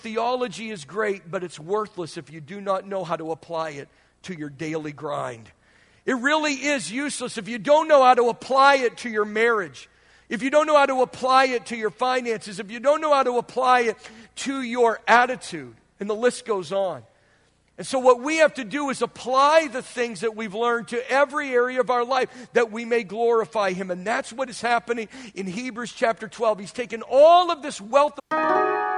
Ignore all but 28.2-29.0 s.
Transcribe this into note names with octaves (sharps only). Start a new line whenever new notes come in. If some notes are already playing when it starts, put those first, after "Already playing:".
D#4
G#5
D5
F#4
G#4